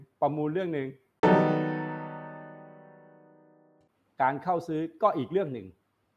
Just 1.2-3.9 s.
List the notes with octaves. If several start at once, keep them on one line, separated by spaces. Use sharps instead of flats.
D#3 F#3 G3 B3 D#4 A4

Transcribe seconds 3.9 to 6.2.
การเข้าซื้อก็อีกเรื่องหนึ่ง